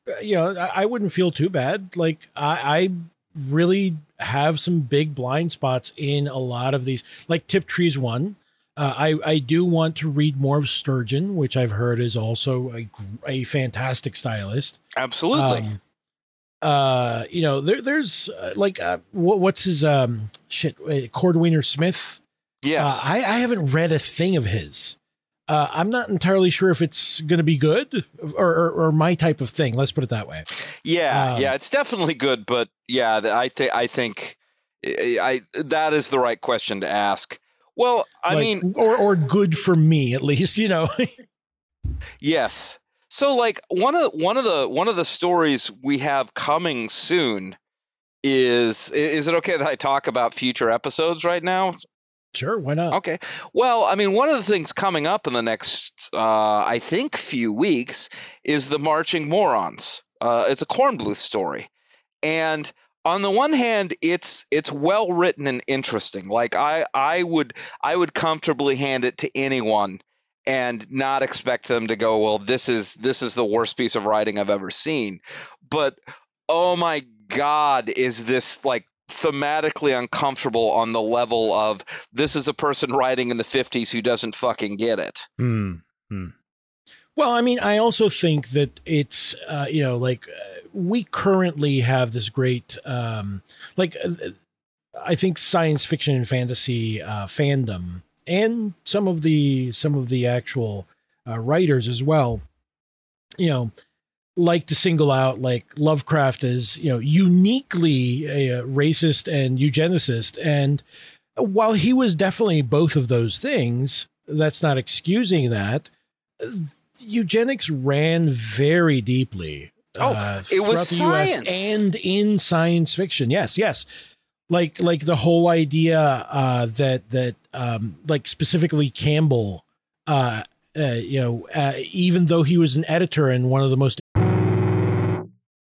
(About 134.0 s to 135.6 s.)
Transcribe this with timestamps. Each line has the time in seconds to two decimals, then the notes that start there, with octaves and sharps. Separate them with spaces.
134.16 G#2 B2 E3 F#3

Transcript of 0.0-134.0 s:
you know, I, I wouldn't feel too bad. Like, I, I really have some big blind spots in a lot of these, like Tiptree's one. Uh, I, I do want to read more of Sturgeon, which I've heard is also a, a fantastic stylist. Absolutely. Um, uh, you know, there, there's uh, like, uh, what, what's his, um, shit, uh, Cordwainer Smith. yes. Uh, I, I haven't read a thing of his. Uh, I'm not entirely sure if it's going to be good or, or, or my type of thing. Let's put it that way. Yeah, Um, yeah, it's definitely good, but yeah, I think I think I, that is the right question to ask. Well, I Like, mean, or or good for me at least. You know. yes. So, like one of one of the one of the stories we have coming soon is is it okay that I talk about future episodes right now? Sure, why not? Okay. Well, I mean, one of the things coming up in the next, uh, I think, few weeks is the Marching Morons. Uh, it's a Kornbluth story, and on the one hand, it's it's well written and interesting. Like I I would I would comfortably hand it to anyone and not expect them to go, well, this is this is the worst piece of writing I've ever seen. But oh my god, is this like thematically uncomfortable on the level of this is a person writing in the 50s who doesn't fucking get it. Mm. Well, I mean, I also think that it's uh, you know like uh, we currently have this great um, like uh, I think science fiction and fantasy uh, fandom and some of the some of the actual uh, writers as well. You know, like to single out like Lovecraft as you know uniquely a, racist and eugenicist, and while he was definitely both of those things, that's not excusing that eugenics ran very deeply. Oh, uh, it was science. and in science fiction. Yes, yes. Like like the whole idea uh, that that um, like specifically Campbell, uh, uh, you know, uh, even though he was an editor and one of the most